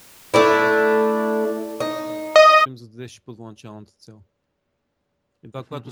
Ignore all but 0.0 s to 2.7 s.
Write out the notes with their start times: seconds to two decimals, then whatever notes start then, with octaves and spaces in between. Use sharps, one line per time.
0.34 A3 D4 E4
1.80 D#4
2.36 D#5